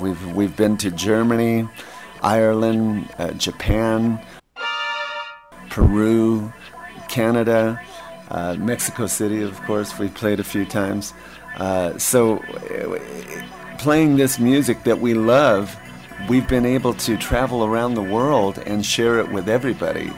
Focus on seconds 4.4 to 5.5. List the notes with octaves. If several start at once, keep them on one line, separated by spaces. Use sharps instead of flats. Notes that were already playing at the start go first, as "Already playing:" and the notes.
D5 A#5 D#6 F6